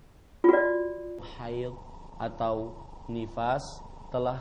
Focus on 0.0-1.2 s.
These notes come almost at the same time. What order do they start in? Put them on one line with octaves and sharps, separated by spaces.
F4 F#4 D5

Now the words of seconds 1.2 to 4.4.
haid atau nifas telah